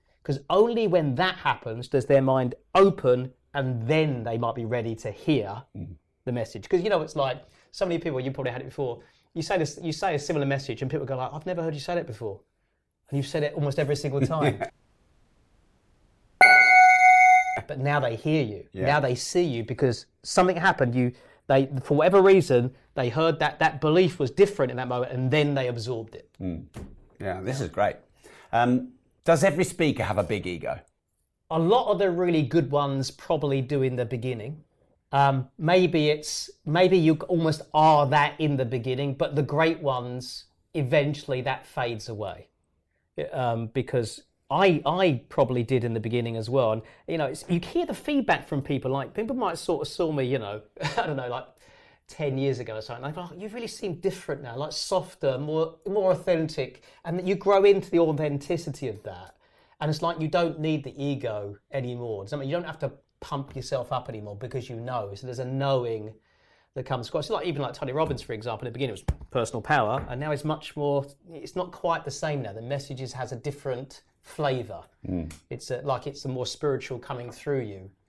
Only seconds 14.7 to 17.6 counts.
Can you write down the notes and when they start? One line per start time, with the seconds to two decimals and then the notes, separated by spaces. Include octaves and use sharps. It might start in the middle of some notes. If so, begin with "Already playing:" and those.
16.41 F#5 C7 C#7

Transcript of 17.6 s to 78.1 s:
But now they hear you. Now they see you because something happened. You, they, for whatever reason, they heard that that belief was different in that moment, and then they absorbed it. Mm. Yeah, this is great. Um, does every speaker have a big ego? a lot of the really good ones probably do in the beginning. Um, maybe it's maybe you almost are that in the beginning, but the great ones eventually that fades away um, because I I probably did in the beginning as well. And you know, you hear the feedback from people. Like people might sort of saw me, you know, I don't know, like ten years ago or something. Like, oh, you really seem different now, like softer, more more authentic, and you grow into the authenticity of that. And it's like you don't need the ego anymore. I mean, you don't have to pump yourself up anymore because you know. So there's a knowing that comes across. It's like even like Tony Robbins, for example. In the beginning, it was personal power, and now it's much more. It's not quite the same now. The messages has a different flavour. Mm. It's a, like it's a more spiritual coming through you